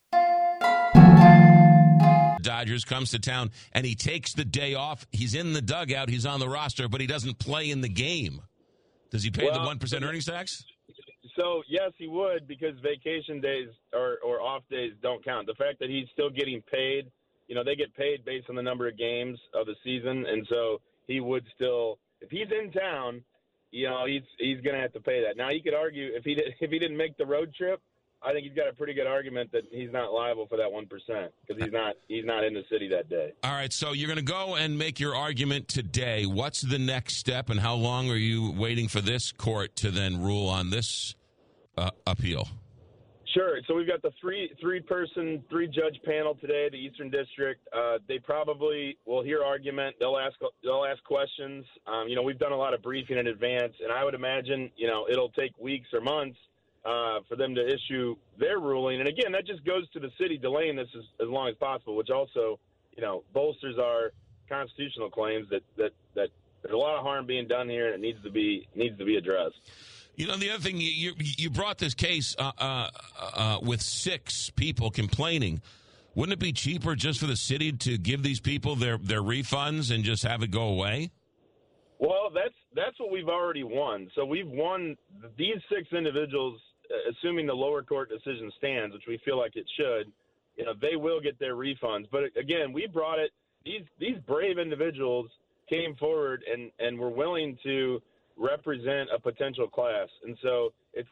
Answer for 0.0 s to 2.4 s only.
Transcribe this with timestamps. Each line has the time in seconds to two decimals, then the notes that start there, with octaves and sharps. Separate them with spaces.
0.13 F4
0.61 F5 B5
0.95 D#3 F3 A3 F#4 A4 G#5
1.17 F4 F#4 A5
2.00 F4 G#4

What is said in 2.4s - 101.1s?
Dodgers, comes to town, and he takes the day off. He's in the dugout, he's on the roster, but he doesn't play in the game. Does he pay well, the one percent earnings tax? So yes, he would because vacation days or, or off days don't count. The fact that he's still getting paid, you know, they get paid based on the number of games of the season, and so he would still, if he's in town, you know, he's he's to have to pay that. Now, you could argue if he did, if he didn't make the road trip, I think he's got a pretty good argument that he's not liable for that one percent because he's not he's not in the city that day. All right, so you're going to go and make your argument today. What's the next step, and how long are you waiting for this court to then rule on this uh, appeal? Sure. So we've got the three three person three judge panel today, the Eastern District. Uh, they probably will hear argument. They'll ask they'll ask questions. Um, you know, we've done a lot of briefing in advance, and I would imagine you know it'll take weeks or months uh, for them to issue their ruling. And again, that just goes to the city delaying this as, as long as possible, which also you know bolsters our constitutional claims that that that there's a lot of harm being done here, and it needs to be needs to be addressed. You know, the other thing you you brought this case uh, uh, uh, with six people complaining. Wouldn't it be cheaper just for the city to give these people their their refunds and just have it go away? Well, that's that's what we've already won. So we've won these six individuals, uh, assuming the lower court decision stands, which we feel like it should. You know, they will get their refunds. But again, we brought it. These these brave individuals came forward and and were willing to represent a potential class. And so it's